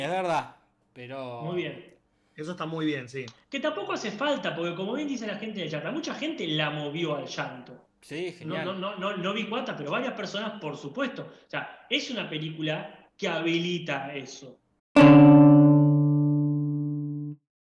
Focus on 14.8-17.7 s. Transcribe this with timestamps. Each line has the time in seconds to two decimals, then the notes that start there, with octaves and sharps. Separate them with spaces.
14.96 D3 C#4 D4